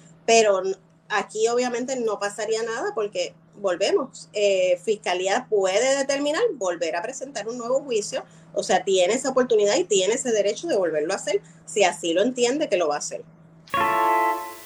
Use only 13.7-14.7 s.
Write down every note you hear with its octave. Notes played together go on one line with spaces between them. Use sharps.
E4 F4 A4 C#5